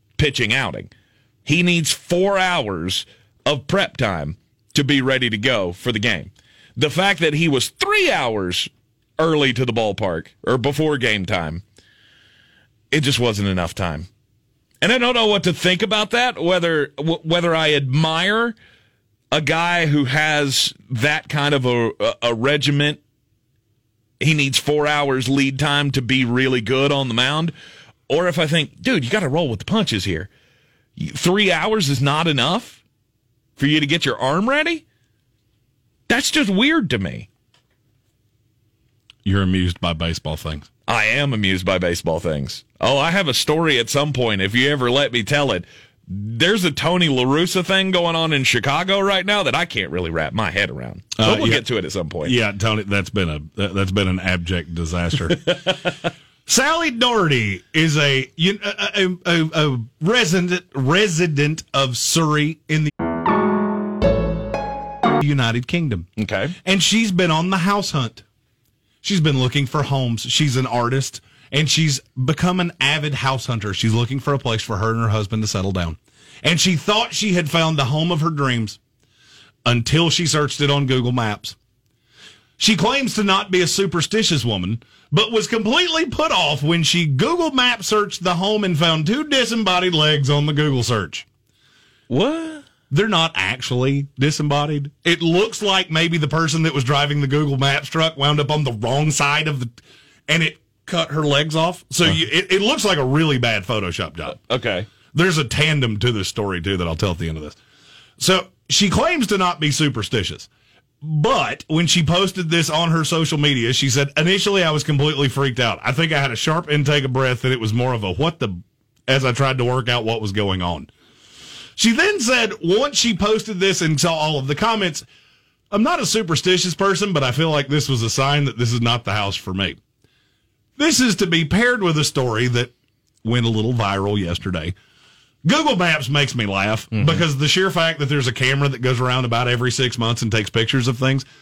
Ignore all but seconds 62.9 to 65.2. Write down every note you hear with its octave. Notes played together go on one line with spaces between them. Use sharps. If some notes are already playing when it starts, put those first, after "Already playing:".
E2
A2 F#3 G#3 A5 C#6
A1 E3 A4 C#5
G#5
D3 F#3 A#3 F5 F#5 C#6